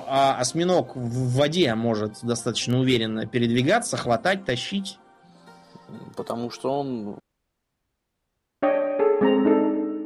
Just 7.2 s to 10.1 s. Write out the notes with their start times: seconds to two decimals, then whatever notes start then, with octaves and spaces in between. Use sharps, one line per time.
8.63 D4 C#5 D#5 G5
8.99 G#4 A4
9.21 G#3 C4 A#5
9.45 D4 D#4 A4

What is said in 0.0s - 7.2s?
э, осьминог в воде может достаточно уверенно передвигаться, хватать, тащить? Потому что он,